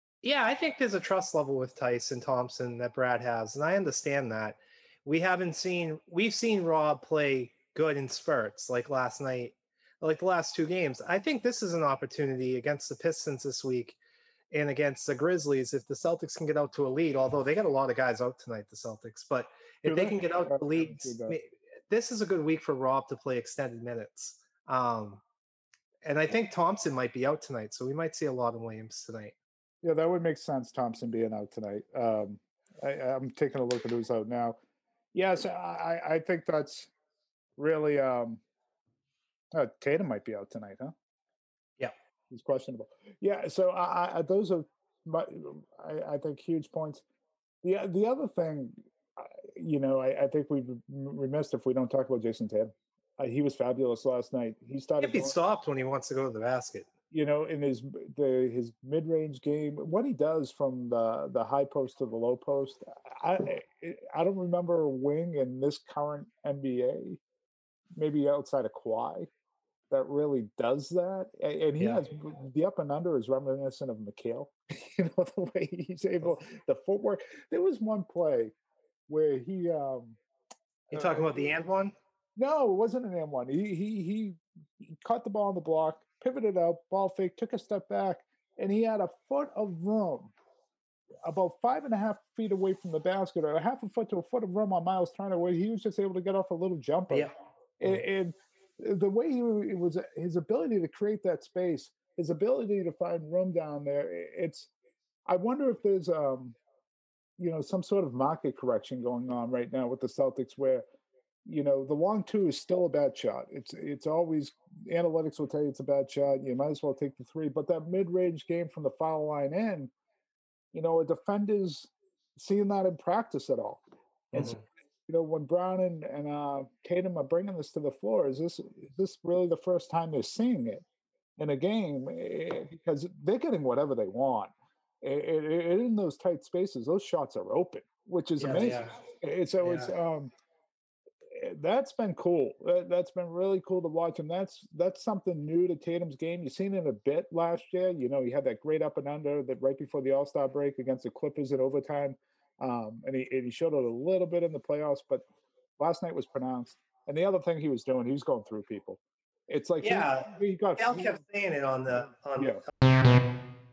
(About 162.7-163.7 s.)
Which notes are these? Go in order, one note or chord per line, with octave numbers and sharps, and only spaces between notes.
C3
B2